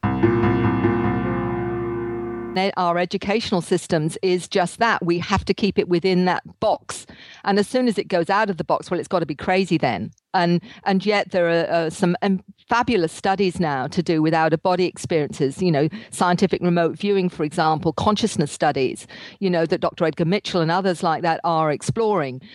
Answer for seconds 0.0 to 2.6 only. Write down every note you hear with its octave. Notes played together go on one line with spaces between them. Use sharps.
C2
A#2
C2
C2
A#2
C2
F3